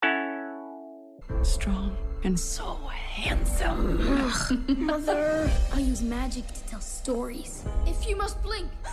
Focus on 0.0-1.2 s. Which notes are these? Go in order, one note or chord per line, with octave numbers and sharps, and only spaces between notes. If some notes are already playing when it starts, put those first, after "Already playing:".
C#4 E4 A4 C#5 F#5 A5